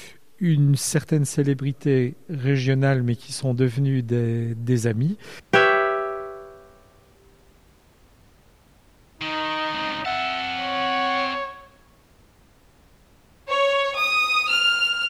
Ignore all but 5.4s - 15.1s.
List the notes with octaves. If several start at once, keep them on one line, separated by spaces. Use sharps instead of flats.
G4 B4 C#5 E5
D#3 D#4
C#2 C3
C4 E5 F#5 A5
C#5
C#5
D#6
F6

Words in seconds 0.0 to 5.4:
une certaine célébrité régionale, mais qui sont devenus des, amis